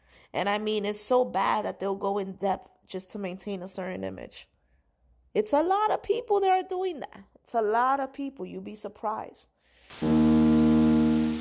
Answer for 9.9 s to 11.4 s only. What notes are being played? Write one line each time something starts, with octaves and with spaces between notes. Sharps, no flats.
D#2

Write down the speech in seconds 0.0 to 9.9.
And I mean, it's so bad that they'll go in depth just to maintain a certain image. It's a lot of people that are doing that. It's a lot of people. You'd be surprised.